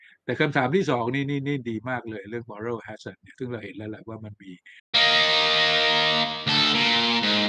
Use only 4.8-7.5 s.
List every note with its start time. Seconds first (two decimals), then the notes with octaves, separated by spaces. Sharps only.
4.94 A#3 D#4
6.47 D2 A4
6.75 A#2
7.23 G#2